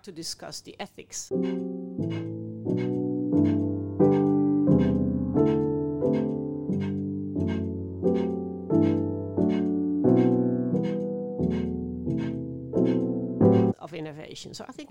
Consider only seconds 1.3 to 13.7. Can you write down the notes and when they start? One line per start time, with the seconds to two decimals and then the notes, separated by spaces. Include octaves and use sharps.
1.31 F#3 C4 G4
1.98 A2 E3 A3
2.65 B2 F#3 B3 D4 F#4
3.32 G2 E3 A3
3.99 D3 G3 D4 G4 B4
4.67 E2 C3 G3 C4
5.34 D3 A3 E4 A4
6.01 D3 A3 C4 G4 B4
6.68 G2 D3 G3
7.36 F#2 E3 A3
8.03 F#3 A3 C4 G4 B4
8.70 G2 E3 A3 E4 A4
9.37 F#3 A3 D4
10.04 B2 F#3 C4 E4
10.72 E3 G3 B3
11.39 E2 B2 F#3 A3
12.06 C3 E3 A3
12.73 B2 F#3 C4 E4 A4
13.41 A2 F#3 C4 G4 B4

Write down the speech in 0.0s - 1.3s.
to discuss the ethics